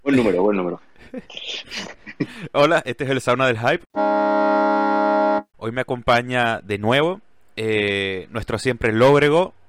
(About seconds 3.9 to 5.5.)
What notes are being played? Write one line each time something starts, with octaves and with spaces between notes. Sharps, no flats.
G#3 C#4 D#4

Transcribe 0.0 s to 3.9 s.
Buen número, buen número. Hola, este es el Sauna del Hype.